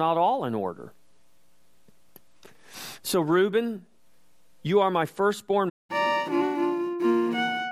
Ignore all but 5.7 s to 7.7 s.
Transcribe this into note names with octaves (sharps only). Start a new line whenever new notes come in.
D5 A#5
D4 F#4
F4
A#3 F4
F#5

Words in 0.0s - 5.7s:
not all in order. So, Reuben, you are my firstborn,